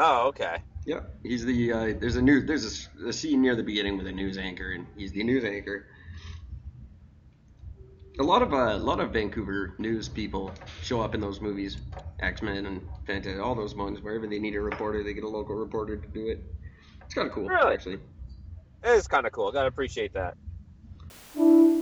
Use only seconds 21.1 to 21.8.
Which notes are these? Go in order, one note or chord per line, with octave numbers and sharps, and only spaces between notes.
D4 E4